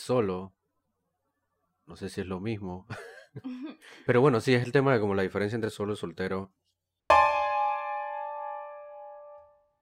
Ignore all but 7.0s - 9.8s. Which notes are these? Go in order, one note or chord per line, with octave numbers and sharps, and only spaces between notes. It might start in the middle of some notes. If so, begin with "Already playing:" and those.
D5 G#5 A5 C6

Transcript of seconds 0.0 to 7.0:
solo, no sé si es lo mismo. Pero bueno, sí, es el tema de como la diferencia entre solo y soltero.